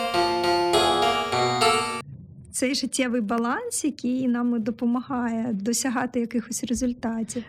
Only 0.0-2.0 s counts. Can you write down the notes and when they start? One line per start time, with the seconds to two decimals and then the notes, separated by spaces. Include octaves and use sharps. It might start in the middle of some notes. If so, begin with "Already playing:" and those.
Already playing: A#3 C5
0.14 F3
0.44 F3
0.74 E2 G#4
1.02 A#3
1.32 B2
1.61 A#3 A4